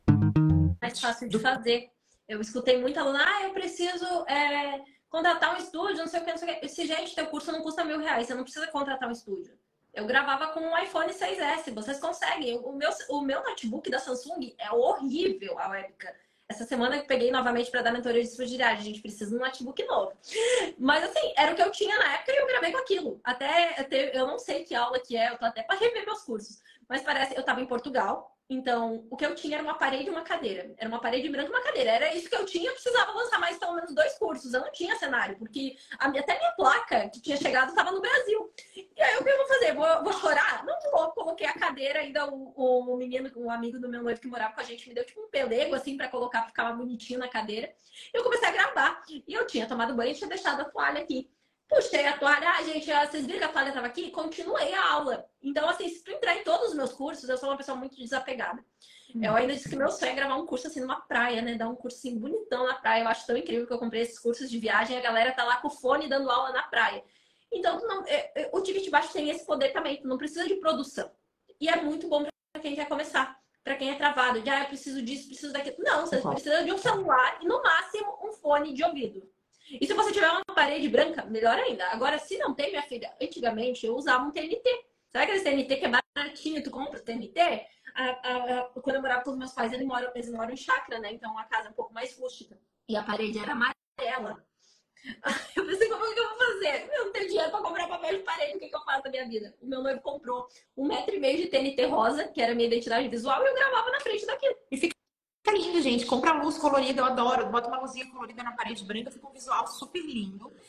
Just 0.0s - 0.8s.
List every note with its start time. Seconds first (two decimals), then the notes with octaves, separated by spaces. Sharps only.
0.08 G#2 D3
0.22 D#3
0.36 D#3
0.50 F2